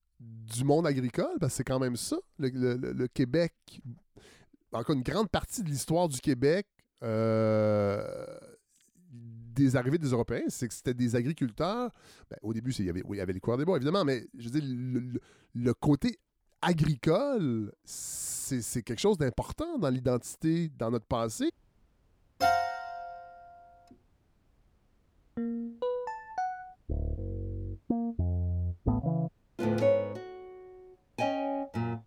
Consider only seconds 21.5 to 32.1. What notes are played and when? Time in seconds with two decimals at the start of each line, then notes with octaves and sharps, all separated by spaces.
22.41 C5 F5 F#5 A#5
25.37 A#3
25.82 B4
26.07 A5
26.38 F#5
26.89 D1
27.18 F#1
27.90 A#3
28.19 F2
28.86 D1 A1 A2 B3
29.03 C#3 E3
29.59 D2 A2 B3 F4
29.80 G#2 B3 C#5
30.15 F#4
31.18 C#4 C#5 D#5 G5 G#5
31.74 F#2 A#2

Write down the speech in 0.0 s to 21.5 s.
du monde agricole, parce que c'est quand même ça, le, le- Québec, encore une grande partie de l'histoire du Québec, euh, des arrivées des Européens, c'est que c'était des agriculteurs. Ben, au début, il y, avait, oui, y avait les coureurs des bois, évidemment, mais je veux dire, le, le- côté agricole, c'est quelque chose d'important dans l'identité, dans notre passé.